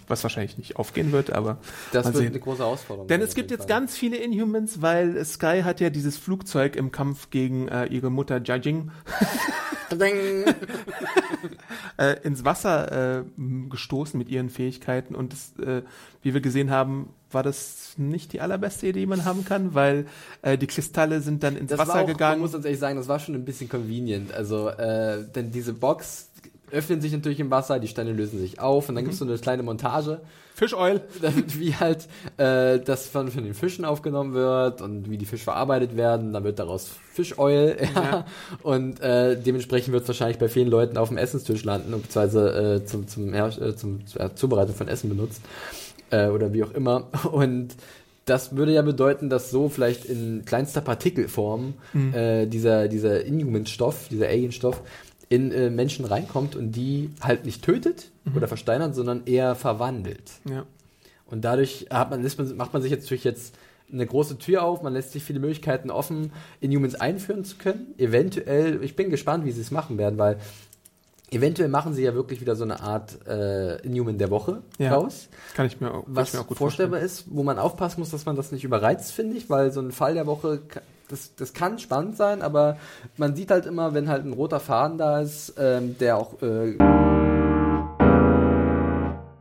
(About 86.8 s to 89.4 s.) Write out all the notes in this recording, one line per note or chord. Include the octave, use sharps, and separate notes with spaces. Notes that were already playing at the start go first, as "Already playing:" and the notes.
Already playing: D#2 D3 G3 A#3 D4
E2 C#3 E3 G3 A#3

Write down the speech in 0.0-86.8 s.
Was wahrscheinlich nicht aufgehen wird, aber Das wird sehen. eine große Herausforderung. Denn es gibt jetzt ganz viele Inhumans, weil Sky hat ja dieses Flugzeug im Kampf gegen äh, ihre Mutter Jajing Ding. äh, ins Wasser äh, gestoßen mit ihren Fähigkeiten und das, äh, wie wir gesehen haben, war das nicht die allerbeste Idee, die man haben kann, weil äh, die Kristalle sind dann ins Das Wasser war auch, gegangen. Man muss uns ehrlich sagen, das war schon ein bisschen convenient. Also, äh, denn diese Box öffnet sich natürlich im Wasser, die Steine lösen sich auf und dann gibt's so eine kleine Montage, damit, wie halt äh, das von, von den Fischen aufgenommen wird und wie die Fische verarbeitet werden. Dann wird daraus Fischeul. Ja. Ja. Und äh, dementsprechend wird es wahrscheinlich bei vielen Leuten auf dem Essenstisch landen, beziehungsweise äh, zum, zum, Her äh, zum zur Zubereitung von Essen benutzt. Äh, oder wie auch immer. Und das würde ja bedeuten, dass so vielleicht in kleinster Partikelform Mhm. äh, dieser, dieser Inhuman-Stoff, dieser Alien-Stoff in äh, Menschen reinkommt und die halt nicht tötet Mhm. oder versteinert, sondern eher verwandelt. Ja. Und dadurch hat man, man, macht man sich jetzt natürlich jetzt eine große Tür auf, man lässt sich viele Möglichkeiten offen, Inhumans einführen zu können. Eventuell, ich bin gespannt, wie sie es machen werden, weil eventuell machen sie ja wirklich wieder so eine Art äh, Inhuman der Woche Ja. raus. Kann ich mir auch, Was ich mir auch gut vorstellbar vorstellen. ist, wo man aufpassen muss, dass man das nicht überreizt, finde ich, weil so ein Fall der Woche, das, das kann spannend sein, aber man sieht halt immer, wenn halt ein roter Faden da ist, ähm, der auch äh,